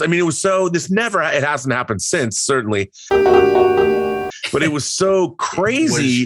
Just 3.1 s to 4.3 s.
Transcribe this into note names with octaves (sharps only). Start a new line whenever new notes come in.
G4
F#4
G4
F#4
G4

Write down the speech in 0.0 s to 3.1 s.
I mean, it was so this never it hasn't happened since certainly,